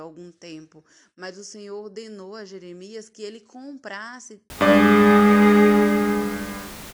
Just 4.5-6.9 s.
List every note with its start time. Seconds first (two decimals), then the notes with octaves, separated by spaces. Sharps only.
4.61 G2 G#3 G#4 D5